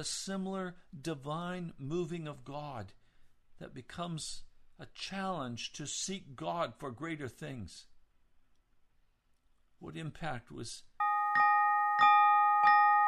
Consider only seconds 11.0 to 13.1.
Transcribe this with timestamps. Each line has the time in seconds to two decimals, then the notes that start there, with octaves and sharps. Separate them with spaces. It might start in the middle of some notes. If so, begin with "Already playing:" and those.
Already playing: G#5 D#6 A#6
11.35 G#5 D#6 A#6
11.99 G#5 D#6 A#6
12.63 G#5 D#6 A#6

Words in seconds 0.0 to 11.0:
a similar divine moving of God that becomes a challenge to seek God for greater things. What impact was